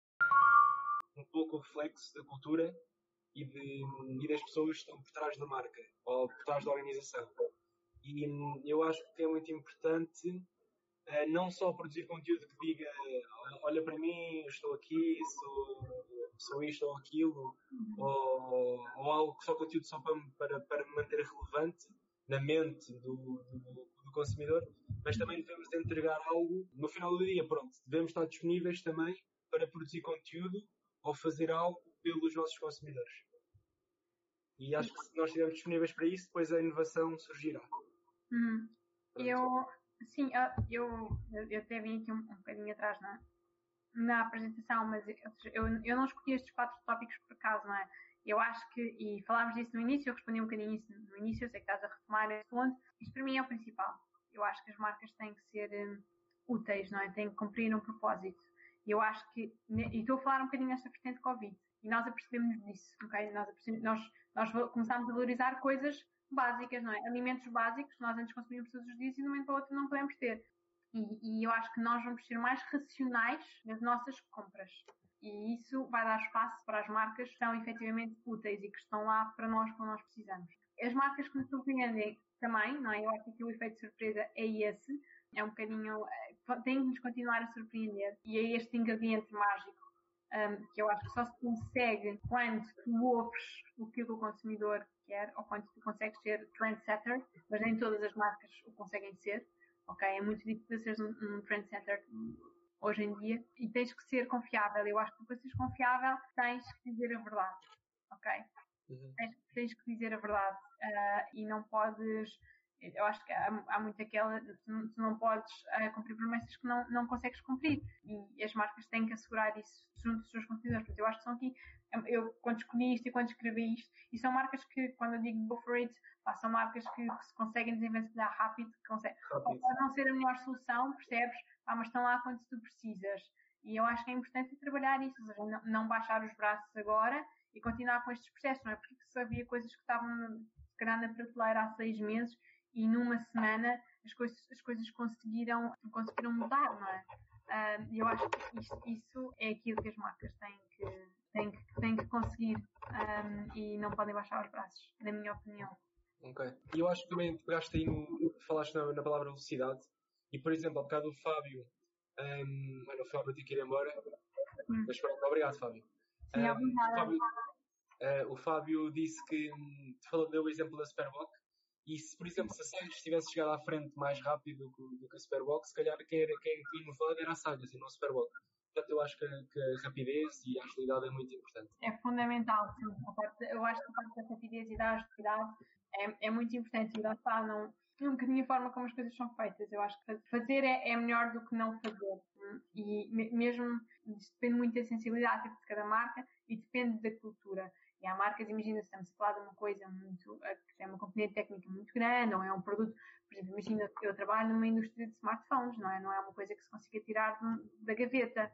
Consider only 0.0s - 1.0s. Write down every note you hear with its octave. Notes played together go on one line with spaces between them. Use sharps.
F6
C#6
D6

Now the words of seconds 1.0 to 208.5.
um pouco reflexo da cultura e, de, e das pessoas que estão por trás da marca ou por trás da organização. E eu acho que é muito importante uh, não só produzir conteúdo que diga olha para mim, estou aqui, sou, sou isto ou aquilo, ou, ou algo só conteúdo só para, para, para me manter relevante na mente do, do, do, consumidor, mas também devemos entregar algo no final do dia. Pronto, devemos estar disponíveis também para produzir conteúdo ou fazer algo pelos nossos consumidores. E acho que se nós estivermos disponíveis para isso, depois a inovação surgirá. Hum. Eu, sim, eu, eu, eu até vim aqui um, um bocadinho atrás na, na apresentação, mas eu, eu não escolhi estes quatro tópicos por acaso, não é? Eu acho que, e falámos disso no início, eu respondi um bocadinho isso no início, eu sei que estás a retomar esse ponto. Isto para mim é o principal. Eu acho que as marcas têm que ser um, úteis, não é? Têm que cumprir um propósito. E eu acho que, e estou a falar um bocadinho nesta vertente Covid, e nós apercebemos disso, ok? Nós, nós, nós começámos a valorizar coisas básicas, não é? Alimentos básicos, nós antes consumíamos todos os dias e de um momento para o outro não podemos ter. E, e, eu acho que nós vamos ser mais racionais nas nossas compras. E isso vai dar espaço para as marcas que são efetivamente úteis e que estão lá para nós quando nós precisamos. As marcas que nos surpreendem também, não é? Eu acho que o efeito de surpresa é esse. É um bocadinho. Eh, tem que nos continuar a surpreender. E é este ingrediente mágico um, que eu acho que só se consegue quando tu ouves o que o consumidor quer ou quando tu consegues ser trendsetter, mas nem todas as marcas o conseguem ser. Ok? É muito difícil ser um, um trendsetter hoje em dia e tens que ser confiável. Eu acho que para seres confiável tens que dizer a verdade, ok? Uhum. Tens, tens, que dizer a verdade uh, e não podes. Eu acho que há, há muito aquela. Tu, tu não podes uh, cumprir promessas que não, não consegues cumprir. E as marcas têm que assegurar isso junto dos seus consumidores. Eu acho que são aqui. Eu, quando escolhi isto e quando escrevi isto, e são marcas que, quando eu digo go for it, pá, são marcas que, que se conseguem desenvencilhar rápido, que conseguem. Pode não ser a melhor solução, percebes? mas estão lá quando tu precisas. E eu acho que é importante trabalhar isso, ou seja, não, não baixar os braços agora e continuar com estes processos, não é? Porque se havia coisas que estavam, se calhar, na prateleira há seis meses e numa semana as coisas, as coisas conseguiram, conseguiram mudar, não é? Uh, eu acho que isto, isso é aquilo que as marcas têm que, têm que, têm que conseguir um, e não podem baixar os braços, na minha opinião. Ok. E eu acho que também pegaste aí no, falaste na, na palavra velocidade e, por exemplo, há bocado o Fábio, um, mano, o Fábio tem que ir embora, hum. mas pronto, obrigado, Fábio. Sim, um, o, Fábio uh, o Fábio disse que um, falou, deu o exemplo da Superbox e se, por exemplo, se a Sagres tivesse chegado à frente mais rápido do, do que a Superbox, se calhar quem, era, quem inovado era a Sagres e não a Superbox. Portanto, eu acho que, que, a rapidez e a agilidade é muito importante. É fundamental, sim. Eu acho que a parte da rapidez e da agilidade é, é muito importante e lá está, não um bocadinho a forma como as coisas são feitas. Eu acho que fazer é, é melhor do que não fazer. E mesmo depende muito da sensibilidade de cada marca e depende da cultura. E há marcas, imagina, se estamos a falar de uma coisa muito, que tem uma componente técnica muito grande, ou é um produto, por exemplo, imagina, eu trabalho numa indústria de smartphones, não é? Não é uma coisa que se consiga tirar da gaveta.